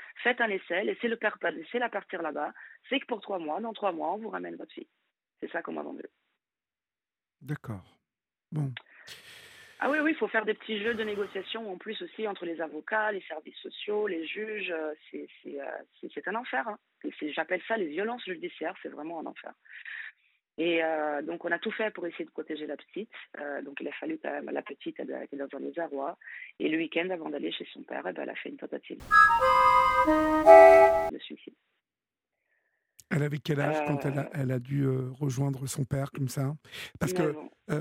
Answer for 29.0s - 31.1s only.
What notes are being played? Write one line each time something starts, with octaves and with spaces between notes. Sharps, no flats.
D#6 E6 G#6
A#5
C5 B5 D#6
D#4
G4 E5 F#5 G#5